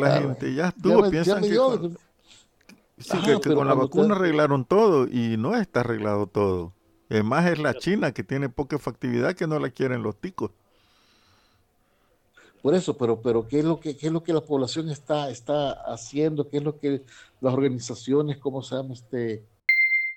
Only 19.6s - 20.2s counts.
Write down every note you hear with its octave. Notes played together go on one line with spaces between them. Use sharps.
C7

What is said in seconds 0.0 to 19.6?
la Ah, gente. Ya estuvo. me- ya Piensan me que dio, con, sí, Ajá, que- con la te- vacuna arreglaron todo y no está arreglado todo. Es más, es la China que tiene poca efectividad que no la quieren los ticos. Por eso, pero, pero ¿qué es lo que, qué es lo que la población está, está haciendo? ¿Qué es lo que las organizaciones, cómo se llama, este,